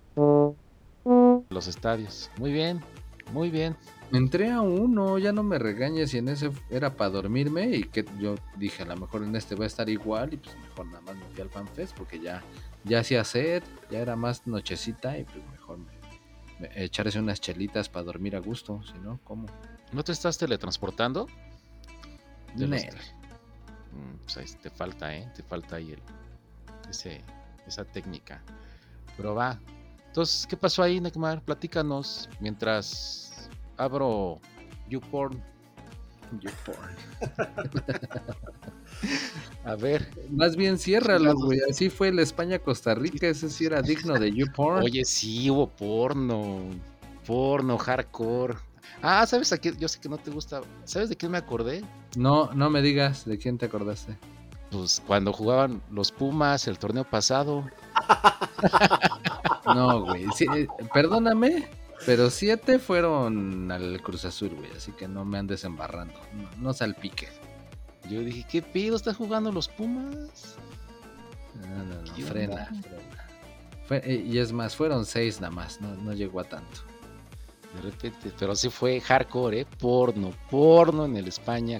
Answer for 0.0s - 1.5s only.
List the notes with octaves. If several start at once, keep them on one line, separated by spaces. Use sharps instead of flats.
D3
B3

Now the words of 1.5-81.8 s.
los estadios. Muy bien, muy bien. Entré a uno, ya no me regañes si en ese era para dormirme y que yo dije a lo mejor en este va a estar igual y pues mejor nada más me fui al FanFest porque ya ya hacía sed, ya era más nochecita y pues mejor echarse unas chelitas para dormir a gusto, si no, ¿cómo? ¿No te estás teletransportando? De mm, pues te falta, ¿eh? Te falta ahí el, ese, esa técnica. Pero va. Entonces, ¿qué pasó ahí, Neymar? Platícanos mientras abro YouPorn. YouPorn. A ver. Más bien ciérralo, güey. Así fue el España-Costa Rica. Ese sí era digno de YouPorn. Oye, sí, hubo porno. Porno, hardcore. Ah, ¿sabes a qué? Yo sé que no te gusta. ¿Sabes de quién me acordé? No, no me digas de quién te acordaste. Pues cuando jugaban los Pumas el torneo pasado. no, güey. Perdóname, pero siete fueron al Cruz Azul, güey. Así que no me andes embarrando. No, no salpique. Yo dije, ¿qué pido? ¿Estás jugando los Pumas? No, no, no, frena, frena. Eh, y es más, fueron seis nada más, no, no llegó a tanto. De repente, pero sí fue hardcore, ¿eh? Porno, porno en el España,